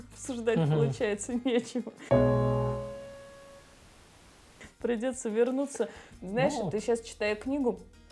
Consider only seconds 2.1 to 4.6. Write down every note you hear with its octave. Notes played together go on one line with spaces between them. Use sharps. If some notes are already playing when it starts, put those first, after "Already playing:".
B1 B2 G#3 C#5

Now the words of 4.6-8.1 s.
Придется вернуться. Знаешь, ну, ты сейчас читаю книгу